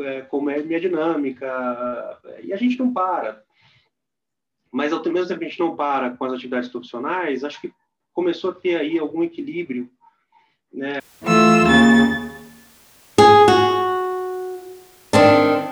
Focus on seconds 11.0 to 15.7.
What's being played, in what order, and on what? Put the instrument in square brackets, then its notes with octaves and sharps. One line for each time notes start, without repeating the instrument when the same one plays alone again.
[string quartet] E3 A3 F4 E6
D#2 C#3 A6
[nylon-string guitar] G#4
F#4
D#3 C4 D4